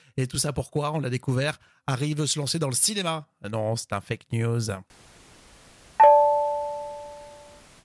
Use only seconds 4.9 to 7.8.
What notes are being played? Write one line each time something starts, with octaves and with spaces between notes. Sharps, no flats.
D5 A5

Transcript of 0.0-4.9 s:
Et tout ça pourquoi? On l'a découvert. Harry veut se lancer dans le cinéma. Non, c'est un fake news.